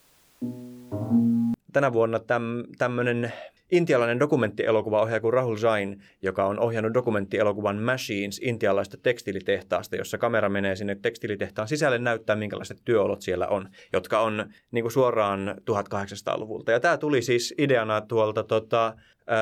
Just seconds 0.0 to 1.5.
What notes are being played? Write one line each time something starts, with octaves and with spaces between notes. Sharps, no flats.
B2
G#2
A2
A#2